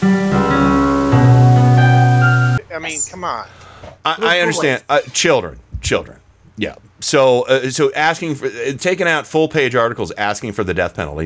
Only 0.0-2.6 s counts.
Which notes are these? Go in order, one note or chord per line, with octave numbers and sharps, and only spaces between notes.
G3
C#2
C#4
B2
B3
G5
F6